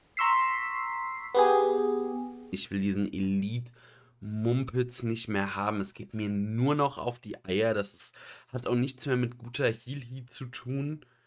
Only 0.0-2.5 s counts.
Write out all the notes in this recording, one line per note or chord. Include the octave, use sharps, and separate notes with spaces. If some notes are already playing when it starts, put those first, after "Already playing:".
A#5 C6 C#6 E6 B6 C7
B3 G4 G#4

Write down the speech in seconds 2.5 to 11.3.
Ich will diesen Elite Mumpitz nicht mehr haben. Es geht mir nur noch auf die Eier. Das ist, hat auch nichts mehr mit guter Heel Heat zu tun.